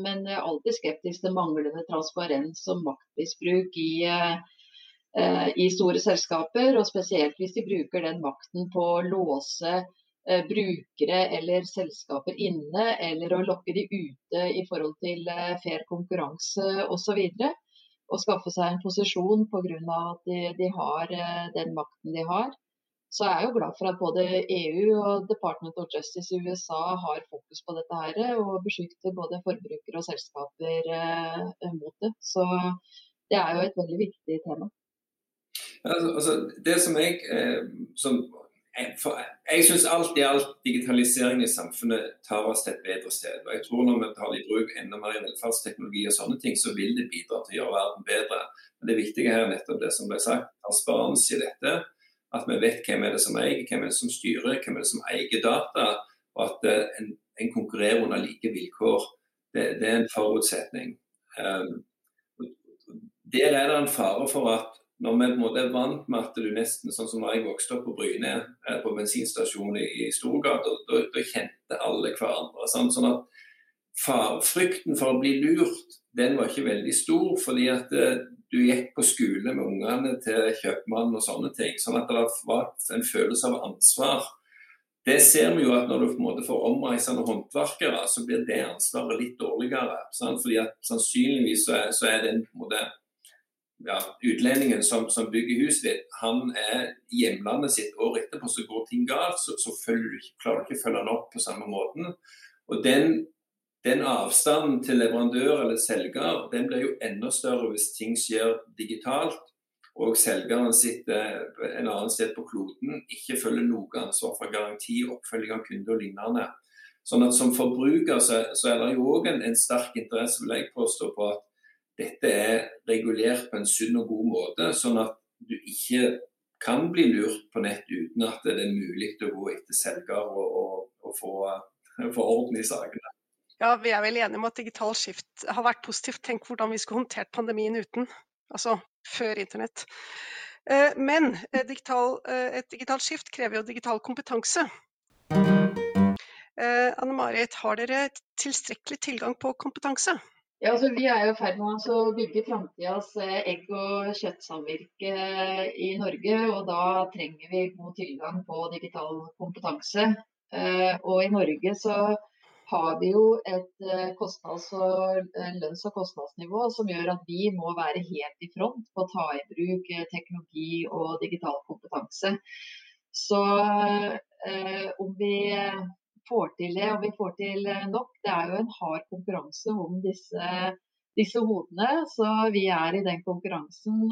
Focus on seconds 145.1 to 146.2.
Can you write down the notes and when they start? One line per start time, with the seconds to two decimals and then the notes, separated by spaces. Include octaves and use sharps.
145.30 D#3 G3
145.44 D#3 F3 G3
145.76 A#4
145.95 G2 G3